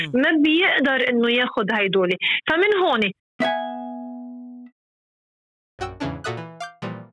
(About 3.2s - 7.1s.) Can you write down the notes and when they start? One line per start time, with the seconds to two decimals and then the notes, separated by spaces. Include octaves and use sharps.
3.40 B3 E5 F#5 G#5
5.79 A#1 F#2 F#4 G5 E6
6.00 E2 G#2 C#3 E3 C#4 D4
6.24 A#2 F#4 A4 E5 D#6 F#6
6.37 E3
6.60 F5 D6 G6
6.82 A#2 E3 F3 G3